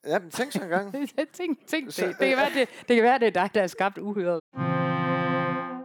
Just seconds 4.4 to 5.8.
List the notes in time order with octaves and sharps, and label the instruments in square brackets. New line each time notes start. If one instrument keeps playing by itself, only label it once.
[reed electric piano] A#2 C#3 E3 [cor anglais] F3 [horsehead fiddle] C4